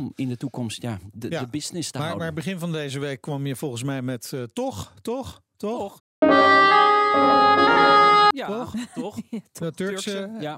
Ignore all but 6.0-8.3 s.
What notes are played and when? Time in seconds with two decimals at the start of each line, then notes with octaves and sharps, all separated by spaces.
6.22 D#4
6.28 C#4 G4
6.72 G#4
7.14 C#4
7.22 C4
7.30 C#4
7.56 C#4 F4 G#4
7.67 C#4 F4 A#4
7.77 G#4
7.85 C#4